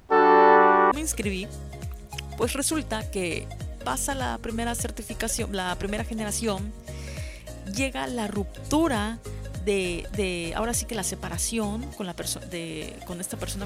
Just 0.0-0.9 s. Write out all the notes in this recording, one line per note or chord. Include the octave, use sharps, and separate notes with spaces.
G3 D4 F#4 A4